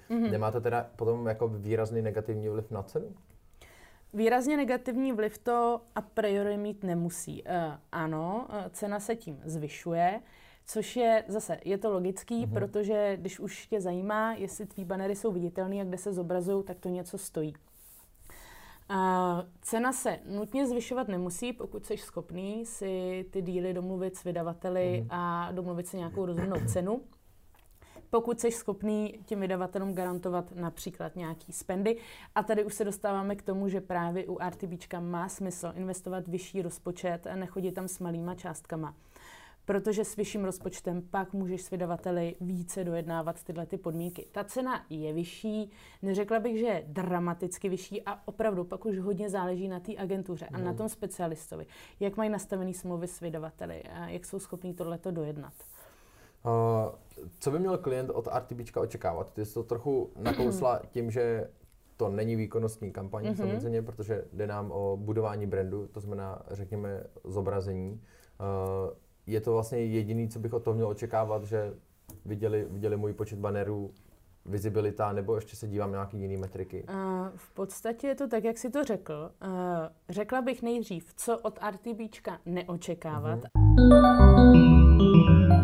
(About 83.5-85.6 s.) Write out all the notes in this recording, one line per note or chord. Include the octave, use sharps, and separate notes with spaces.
G#1
B3
D5
F#5
C2
B3
E3
C#2
G3
E3
F#2
F5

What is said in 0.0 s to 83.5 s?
Mm-hmm. Nemá to teda potom jako výrazný negativní vliv na cenu? Výrazně negativní vliv to a priori mít nemusí. Uh, ano, uh, cena se tím zvyšuje, což je zase, je to logický, mm-hmm. protože když už tě zajímá, jestli tvý banery jsou viditelné a kde se zobrazují, tak to něco stojí. Uh, cena se nutně zvyšovat nemusí, pokud jsi schopný si ty díly domluvit s vydavateli mm-hmm. a domluvit si nějakou rozumnou cenu. Pokud jsi schopný těm vydavatelům garantovat například nějaký spendy. A tady už se dostáváme k tomu, že právě u RTBčka má smysl investovat vyšší rozpočet a nechodit tam s malýma částkama protože s vyšším rozpočtem pak můžeš s vydavateli více dojednávat tyhle ty podmínky. Ta cena je vyšší, neřekla bych, že je dramaticky vyšší a opravdu pak už hodně záleží na té agentuře a na mhm. tom specialistovi, jak mají nastavený smlouvy s vydavateli a jak jsou schopní tohleto dojednat. Co by měl klient od RTBčka očekávat? Ty jsi to trochu nakousla tím, že to není výkonnostní kampaň mm-hmm. samozřejmě, protože jde nám o budování brandu, to znamená, řekněme, zobrazení. Uh, je to vlastně jediný, co bych od toho měl očekávat, že viděli, viděli můj počet bannerů, vizibilita, nebo ještě se dívám na nějaké jiné metriky? Uh, v podstatě je to tak, jak si to řekl. Uh, řekla bych nejdřív, co od RTBčka neočekávat, uh-huh.